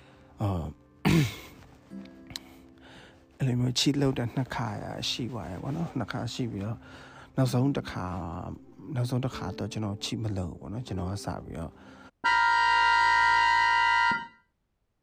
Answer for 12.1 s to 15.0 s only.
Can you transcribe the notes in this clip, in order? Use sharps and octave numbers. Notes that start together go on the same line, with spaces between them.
A#5 B5 F6 G6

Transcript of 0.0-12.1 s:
အာအဲ့လိုမျိုးချီလောက်တဲ့နှစ်ခါရရှိသွားတယ်ဗောနော်နှစ်ခါရှိပြီးတော့နောက်ဆုံးတစ်ခါနောက်ဆုံးတစ်ခါတော့ကျွန်တော်ချီမလို့ဗောနော်ကျွန်တော်ကစပြီးတော့